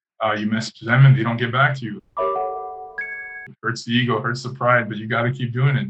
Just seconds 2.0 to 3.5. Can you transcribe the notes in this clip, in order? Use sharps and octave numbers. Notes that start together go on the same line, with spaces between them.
G4 A#4 C#5 E5 B5 D6
A4 F#5
G#6 C#7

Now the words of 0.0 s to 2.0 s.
Uh, you message them and they don't get back to you.